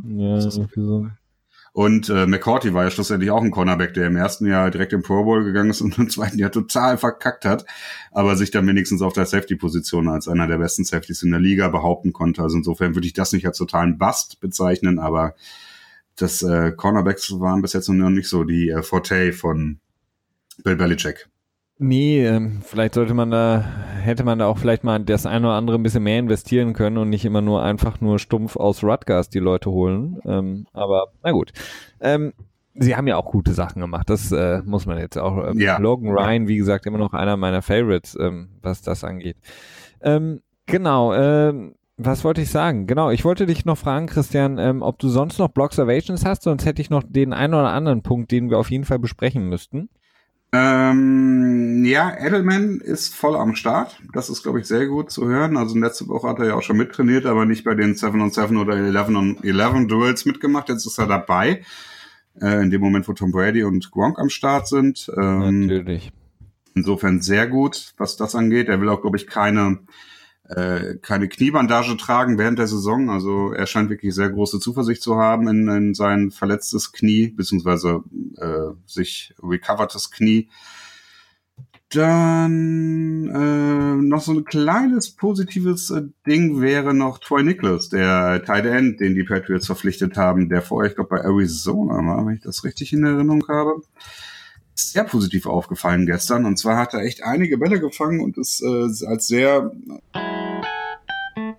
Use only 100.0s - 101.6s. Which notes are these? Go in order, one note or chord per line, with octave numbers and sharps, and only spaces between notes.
F#3 G#3 E4
A4 F#5 G#5
G5
A3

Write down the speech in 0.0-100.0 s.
Ja, so. Und äh, McCourty war ja schlussendlich auch ein Cornerback, der im ersten Jahr direkt im Pro Bowl gegangen ist und im zweiten Jahr total verkackt hat, aber sich dann wenigstens auf der Safety-Position als einer der besten Safeties in der Liga behaupten konnte. Also insofern würde ich das nicht als totalen Bust bezeichnen, aber das äh, Cornerbacks waren bis jetzt noch nicht so die äh, Forte von Bill Belichick. Nee, ähm, vielleicht sollte man da, hätte man da auch vielleicht mal das eine oder andere ein bisschen mehr investieren können und nicht immer nur einfach nur stumpf aus Rutgers die Leute holen. Ähm, aber na gut. Ähm, sie haben ja auch gute Sachen gemacht. Das äh, muss man jetzt auch. Ähm, ja. Logan Ryan, wie gesagt, immer noch einer meiner Favorites, ähm, was das angeht. Ähm, genau. Ähm, was wollte ich sagen? Genau, ich wollte dich noch fragen, Christian, ähm, ob du sonst noch Blockservations hast, sonst hätte ich noch den einen oder anderen Punkt, den wir auf jeden Fall besprechen müssten. Ähm, ja, Edelman ist voll am Start. Das ist, glaube ich, sehr gut zu hören. Also letzte Woche hat er ja auch schon mittrainiert, aber nicht bei den 7 on 7 oder 11 on 11 Duels mitgemacht. Jetzt ist er dabei. Äh, in dem Moment, wo Tom Brady und Gronk am Start sind. Ähm, Natürlich. Insofern sehr gut, was das angeht. Er will auch, glaube ich, keine äh, keine Kniebandage tragen während der Saison. Also er scheint wirklich sehr große Zuversicht zu haben in, in sein verletztes Knie, beziehungsweise äh, sich recovertes Knie. Dann äh, noch so ein kleines positives äh, Ding wäre noch Troy Nicholas, der Tight End, den die Patriots verpflichtet haben, der vorher, ich glaube, bei Arizona war, wenn ich das richtig in Erinnerung habe sehr positiv aufgefallen gestern. Und zwar hat er echt einige Bälle gefangen und ist äh, als sehr